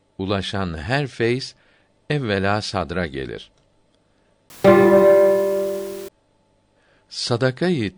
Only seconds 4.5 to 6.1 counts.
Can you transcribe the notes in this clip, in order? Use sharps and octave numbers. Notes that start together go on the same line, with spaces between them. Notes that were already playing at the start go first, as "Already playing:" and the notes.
G3 F4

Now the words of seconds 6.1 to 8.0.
Sadakayı